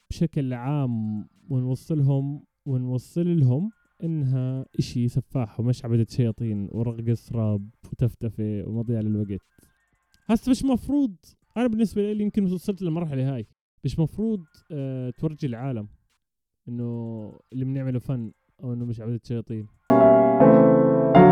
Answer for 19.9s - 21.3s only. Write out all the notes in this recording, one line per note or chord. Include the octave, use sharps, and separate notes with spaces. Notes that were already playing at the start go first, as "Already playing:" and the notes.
Already playing: B2 G3 A#3 C#4 E5 F5
E5
C#3 E3 A3 C4
D3 F#3 F5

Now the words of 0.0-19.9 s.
بشكل عام ونوصلهم ونوصل لهم؟ إنها إشي سفاح ومش عبدة شياطين ورقص راب وتفتفة ومضيع للوقت. هسه مش مفروض أنا بالنسبة لي يمكن وصلت للمرحلة هاي. مش مفروض أه تورجي العالم إنه اللي بنعمله فن أو إنه مش عبدة شياطين